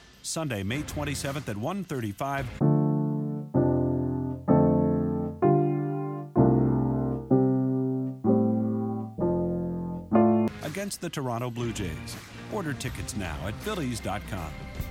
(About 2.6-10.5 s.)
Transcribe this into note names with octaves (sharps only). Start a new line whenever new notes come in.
D3 F3 A3
F2 C3 F3 D4
F2 D3 A3 C4 A4
D3 G3 F4
C2 C3 A3 D4 F4
C3 G3 C4
A2 G3 C4
F1 F2 F3
A2 A3 F4 D5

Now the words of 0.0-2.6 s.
Sunday, May 27th at 1:35